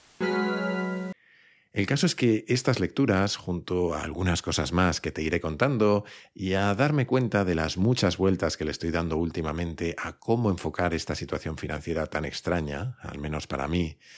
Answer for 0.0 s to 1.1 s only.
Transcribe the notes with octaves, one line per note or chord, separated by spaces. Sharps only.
F#3 G#3 B4 F6 B6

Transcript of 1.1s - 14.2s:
El caso es que estas lecturas, junto a algunas cosas más que te iré contando, y a darme cuenta de las muchas vueltas que le estoy dando últimamente a cómo enfocar esta situación financiera tan extraña, al menos para mí,